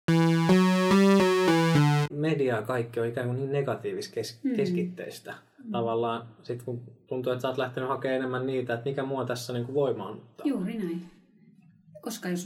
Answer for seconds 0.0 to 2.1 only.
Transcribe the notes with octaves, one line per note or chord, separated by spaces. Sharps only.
E3
F#3
G3
F#3
E3
D3